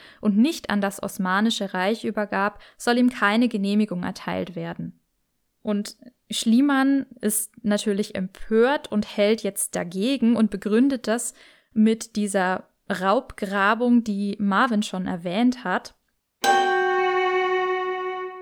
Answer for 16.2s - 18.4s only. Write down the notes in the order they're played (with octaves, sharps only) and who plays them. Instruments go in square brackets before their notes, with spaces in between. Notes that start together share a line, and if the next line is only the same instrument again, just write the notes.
[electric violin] F#4 [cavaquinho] G5